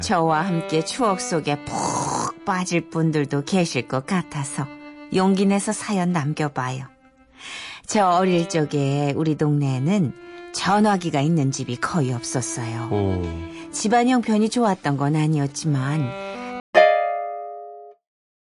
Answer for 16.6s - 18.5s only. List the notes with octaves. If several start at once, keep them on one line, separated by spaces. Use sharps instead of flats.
G#4 D5 D#5 F5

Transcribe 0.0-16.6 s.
저와 함께 추억 속에 푹 빠질 분들도 계실 것 같아서 용기 내서 사연 남겨봐요. 저 어릴 적에 우리 동네에는 전화기가 있는 집이 거의 없었어요. 오. 집안 형편이 좋았던 건 아니었지만